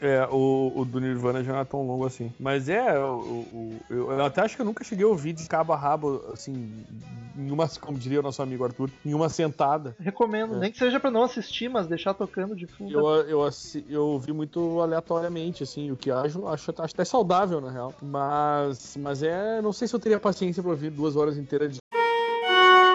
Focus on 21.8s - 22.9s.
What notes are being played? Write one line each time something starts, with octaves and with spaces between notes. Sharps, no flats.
A#4
F#4 F#5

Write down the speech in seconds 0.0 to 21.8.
É, o, o do Nirvana já não é tão longo assim. Mas é, o, o- eu, eu até acho que eu nunca cheguei a ouvir de cabo a rabo, assim, em uma, como diria o nosso amigo Arthur, em uma sentada. Recomendo, É. nem que seja pra não assistir, mas deixar tocando de fundo. Eu, eu, eu ouvi muito aleatoriamente, assim, o que acho, acho, acho até saudável, na real. Mas, mas é, não sei se eu teria paciência pra ouvir duas horas inteiras de